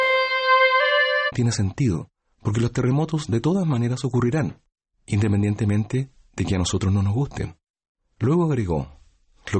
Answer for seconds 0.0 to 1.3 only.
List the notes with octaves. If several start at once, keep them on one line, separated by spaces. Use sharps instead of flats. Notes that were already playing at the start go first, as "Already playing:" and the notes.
Already playing: C5
D5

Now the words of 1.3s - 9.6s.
tiene sentido, porque los terremotos de todas maneras ocurrirán, independientemente de que a nosotros no nos gusten. Luego agregó, lo